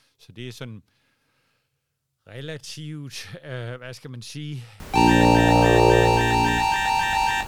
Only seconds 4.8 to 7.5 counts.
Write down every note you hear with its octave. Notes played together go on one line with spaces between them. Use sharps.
A#1 G5 A5 A#5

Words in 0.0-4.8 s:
Så det er sådan relativt, øh, hvad skal man sige,